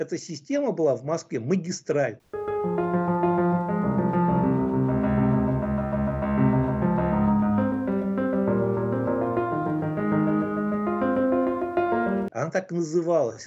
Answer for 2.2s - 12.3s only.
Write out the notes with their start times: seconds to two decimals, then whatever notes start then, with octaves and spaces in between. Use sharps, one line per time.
2.33 G#4
2.48 G#4
2.64 F3
2.78 F4
2.93 F3
3.08 F3
3.23 F4
3.38 F3
3.52 F3
3.68 G#3
3.83 C2
3.98 F3
4.13 F3
4.28 C2
4.43 C3
4.58 C2
4.73 C3
4.88 C#2
5.03 C#2
5.18 C3
5.33 C#2
5.47 C#2
5.62 C#2
5.78 C#2
5.92 C#2
6.07 C#2
6.22 C#2
6.38 C3
6.53 C#2
6.68 C#2
6.82 F3
6.98 C#2
7.12 G#2
7.27 G#2
7.42 G#2
7.58 C4
7.72 C4
7.87 G3
8.02 G3
8.17 C4
8.33 G3
8.47 A#2
8.62 G3
8.77 A#2
8.92 C4
9.07 A#2
9.21 F4
9.37 F4
9.52 D#3
9.66 D#3
9.82 D#3
9.97 G#3
10.12 D#3
10.27 G#3
10.42 G#3
10.57 G#3
10.72 G#3
10.87 F4
11.01 C4
11.16 C4
11.32 F4
11.47 F4
11.61 F4
11.77 F4
11.92 A#3
12.06 G3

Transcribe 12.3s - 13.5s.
Она так и называлась.